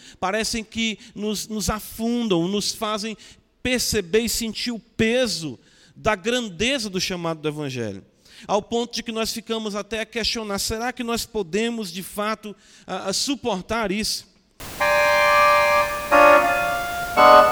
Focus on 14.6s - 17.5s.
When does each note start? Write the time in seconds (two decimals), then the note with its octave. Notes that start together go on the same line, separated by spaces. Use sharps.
14.80 D5 G5 G#5 A#5 C6 D6
16.12 C#4 D4 F4 C#5 A#5 D#6
16.43 F5
17.17 G#3 B3 D4 F#5 C#6 E6